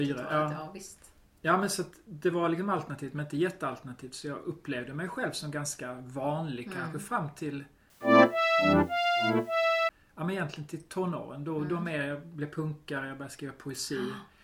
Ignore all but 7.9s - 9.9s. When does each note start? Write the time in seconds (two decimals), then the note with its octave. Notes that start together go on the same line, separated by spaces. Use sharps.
8.03 A#2 A3 C4 E4 D5
8.32 E5
8.60 F2 E3 G3 D4
8.89 F5
9.18 A#2 A3 E4
9.47 E5